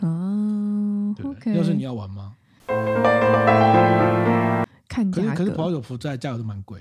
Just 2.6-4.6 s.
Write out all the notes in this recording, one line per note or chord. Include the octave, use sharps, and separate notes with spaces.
A2 C5
C5
A#3
D5
A2 C5
D5
A2 E5
G5
F3 C5
F3
A#3